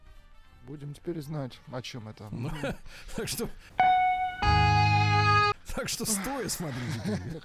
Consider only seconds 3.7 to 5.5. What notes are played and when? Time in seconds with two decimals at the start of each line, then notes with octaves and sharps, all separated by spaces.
3.80 F#5
4.43 D#2 G#2 G#4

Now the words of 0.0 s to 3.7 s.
Будем теперь знать, о чем это. Ну, так что,